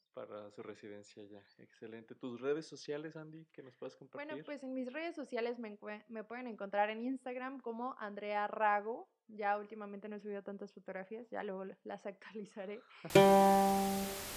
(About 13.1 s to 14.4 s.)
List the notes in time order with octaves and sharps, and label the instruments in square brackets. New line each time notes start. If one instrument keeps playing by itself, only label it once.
[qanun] G3